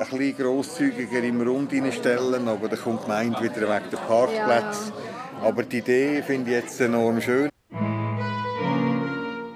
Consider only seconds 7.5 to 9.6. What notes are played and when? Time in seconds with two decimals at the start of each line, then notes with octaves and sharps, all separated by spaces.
7.75 A2 E3 G#3
8.17 B4
8.58 C#3 F3 A#3 D4 A#4
9.00 A#4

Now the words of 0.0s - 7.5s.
bisschen grosszügiger im Rund reinstellen, aber da kommt die Gemeinde wieder wegen der Parkplätze. Aber die Idee finde ich jetzt enorm schön.